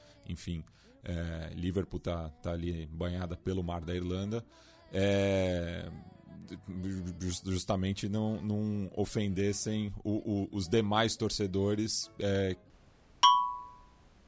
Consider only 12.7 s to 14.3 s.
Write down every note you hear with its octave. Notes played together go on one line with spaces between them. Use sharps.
B5 C#6 G7